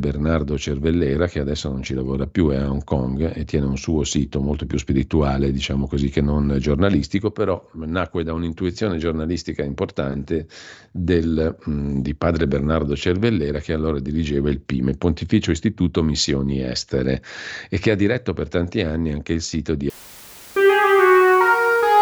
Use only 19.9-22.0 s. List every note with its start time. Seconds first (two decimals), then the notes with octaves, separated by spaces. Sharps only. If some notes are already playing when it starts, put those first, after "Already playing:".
20.56 G4
20.69 G#4
20.84 G4
20.99 F#4
21.41 A#4
21.82 G#4